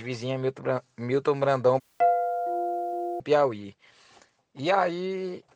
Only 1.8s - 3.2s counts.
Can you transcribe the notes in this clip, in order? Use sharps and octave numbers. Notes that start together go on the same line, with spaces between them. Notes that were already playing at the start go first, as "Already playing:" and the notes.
B4 F5
F4
F4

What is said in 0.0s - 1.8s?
vizinha é Milton Brandão,